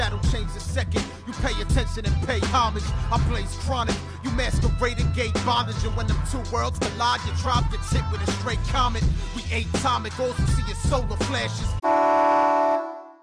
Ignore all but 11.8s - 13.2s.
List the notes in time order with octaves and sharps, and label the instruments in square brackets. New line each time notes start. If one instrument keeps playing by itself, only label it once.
[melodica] D4 E4 F#4